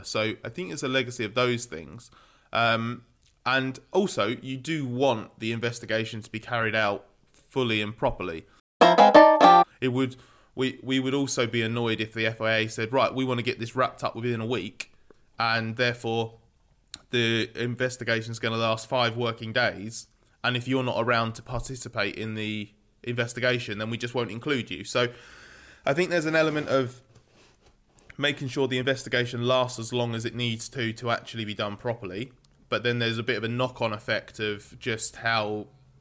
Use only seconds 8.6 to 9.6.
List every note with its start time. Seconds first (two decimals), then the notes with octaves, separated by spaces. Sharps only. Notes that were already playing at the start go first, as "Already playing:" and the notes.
8.81 F3 E4 C5 F5 A#5
8.98 G#3 C4 B4 F5 B5
9.14 D#4 D5 A5
9.41 F3 D4 F4 G4